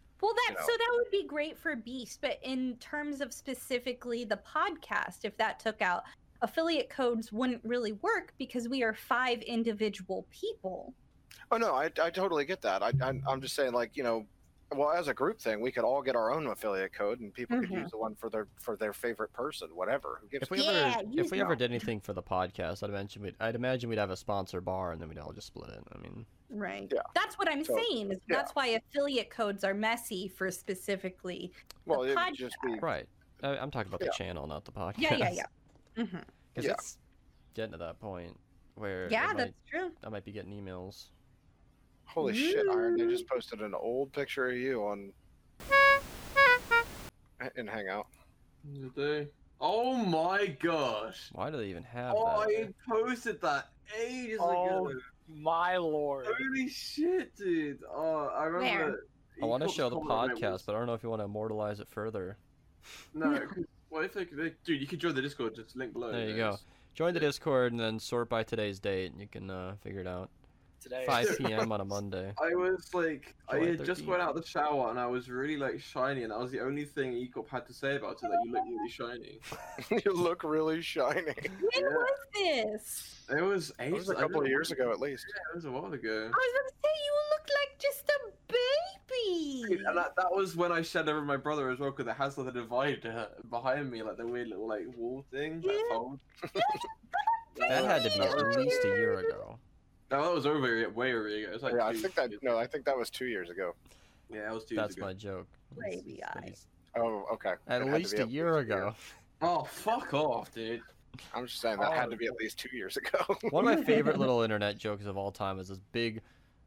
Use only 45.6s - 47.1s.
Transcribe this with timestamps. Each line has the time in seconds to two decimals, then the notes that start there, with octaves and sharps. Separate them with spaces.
45.71 C#5
46.37 C#5
46.46 B4
46.71 A#4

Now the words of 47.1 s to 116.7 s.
in Hangout. the day. Oh my gosh! Why do they even have Oh, that? I posted that ages Oh, ago. My lord. Holy shit, dude! Oh, I remember. Where? I want to show the podcast, was- but I don't know if you want to immortalize it further. No, what if they, they, dude? You could join the Discord. Just link below. There you yeah, go. Join the Discord and then sort by today's date, and you can uh, figure it out. Today. 5 p.m. on a Monday. I was like, I July had just 13th. went out of the shower and I was really like shiny, and that was the only thing Ecop had to say about it. That you look really shiny. you look really shiny. When Yeah. was this? It was It was a I couple of years ago, at least. Yeah, it was a while ago. I was going to say you look like just a baby. And that, that was when I shed over my brother as well, because it has like the divide uh, behind me, like the weird little like wall thing. That Yeah. fold. That had to be at least a year ago. No, that was over way over ago. It was like yeah, I think that years no. I think that was two years ago. Yeah, that was two That's years ago. That's my joke. It's- Baby it's that eye. he's- Oh, okay. At It least be a year ago. Oh, fuck off, dude. I'm just saying that had Oh. to be at oh. least two years ago. One of my favorite little internet jokes of all time is this big